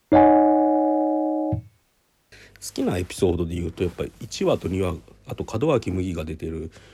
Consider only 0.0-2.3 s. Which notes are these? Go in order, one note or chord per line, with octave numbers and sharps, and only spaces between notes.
D#4 C#5 D#5 F#5 G#5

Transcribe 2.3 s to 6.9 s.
好きなエピソードで言うとやっぱり1話と2話 あと門脇麦が出てる